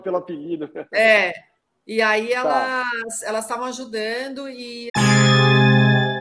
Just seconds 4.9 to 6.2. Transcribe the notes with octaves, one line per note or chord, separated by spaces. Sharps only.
C3 G#3 G#5 A6